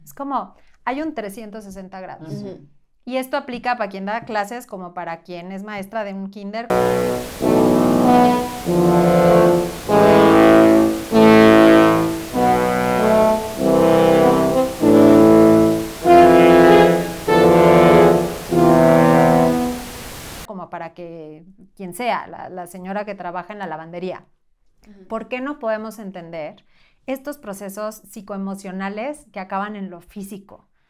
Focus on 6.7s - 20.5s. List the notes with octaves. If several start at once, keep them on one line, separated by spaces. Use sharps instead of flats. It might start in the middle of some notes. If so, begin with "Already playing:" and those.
Already playing: B1 B2
B1 A2 E3 A3
B3
E2 D3 F3
A3
A1 A2 E3 G#3
A1 A2 E3 A3
B1 B2 B3
A3
C2 C3 E3
B3
C4
A1 A2 E3 D4
F2 E3 F4
G#4
E2 D3 F3 A4
G#4
E2 C3 E3 F4
B3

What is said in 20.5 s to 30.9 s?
como para que quien sea, la, la señora que trabaja en la lavandería. ¿Por qué no podemos entender estos procesos psicoemocionales que acaban en lo físico?